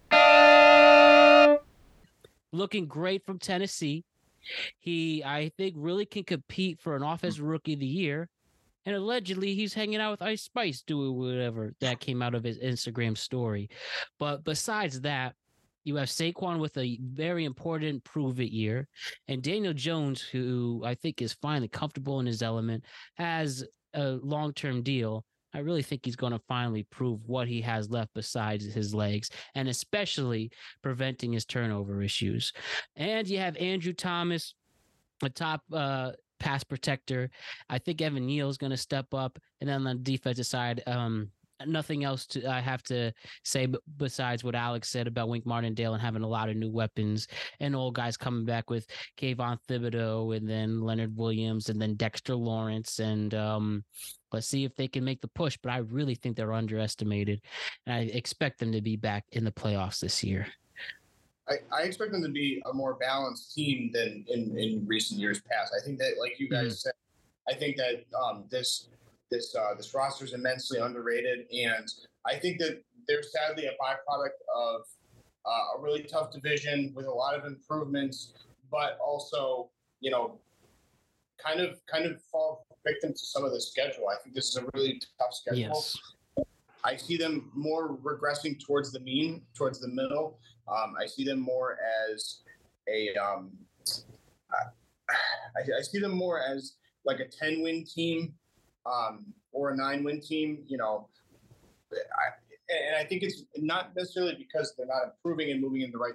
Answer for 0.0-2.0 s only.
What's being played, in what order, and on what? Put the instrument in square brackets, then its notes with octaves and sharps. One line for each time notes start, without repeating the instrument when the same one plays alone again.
[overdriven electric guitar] D4 [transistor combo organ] D#5 F5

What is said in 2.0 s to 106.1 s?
Looking great from Tennessee. He, I think, really can compete for an offensive rookie of the year. And allegedly, he's hanging out with Ice Spice doing whatever that came out of his Instagram story. But besides that, you have Saquon with a very important prove it year, and Daniel Jones, who I think is finally comfortable in his element, has a long term deal. I really think he's going to finally prove what he has left besides his legs and especially preventing his turnover issues. And you have Andrew Thomas, a top uh, pass protector. I think Evan Neal is going to step up. And then on the defensive side, um, nothing else to I have to say besides what Alex said about Wink Martindale and having a lot of new weapons and old guys coming back with Kayvon Thibodeaux and then Leonard Williams and then Dexter Lawrence and um, let's see if they can make the push. But I really think they're underestimated, and I expect them to be back in the playoffs this year. I, I expect them to be a more balanced team than in, in recent years past. I think that, like you guys mm. said, I think that um, this this uh, this roster is immensely underrated, and I think that they're sadly a byproduct of uh, a really tough division with a lot of improvements, but also you know kind of kind of fall victim to some of the schedule. I think this is a really tough schedule. Yes. I see them more regressing towards the mean, towards the middle. Um, I see them more as a. Um, I, I, see them more as like a ten win team um, or a nine win team. You know, I, and I think it's not necessarily because they're not improving and moving in the right